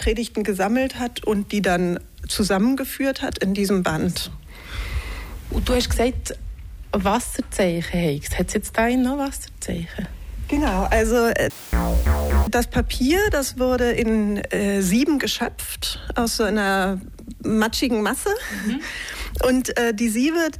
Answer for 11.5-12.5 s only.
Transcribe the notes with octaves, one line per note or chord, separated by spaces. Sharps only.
A#1
D2
C#2